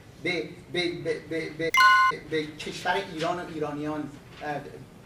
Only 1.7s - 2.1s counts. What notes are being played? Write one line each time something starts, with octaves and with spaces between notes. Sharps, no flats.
C6 F#6 C7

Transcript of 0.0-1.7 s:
به, به, به,